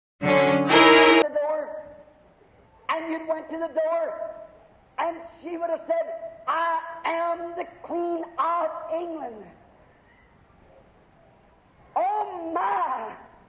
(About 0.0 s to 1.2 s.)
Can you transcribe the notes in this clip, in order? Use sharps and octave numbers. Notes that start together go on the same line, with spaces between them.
D3 F#3 C#4
D#4 E4 G#4 A#4 C#5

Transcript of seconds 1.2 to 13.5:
the door and you'd went to the door and she would have said, I am the Queen of England. Oh my!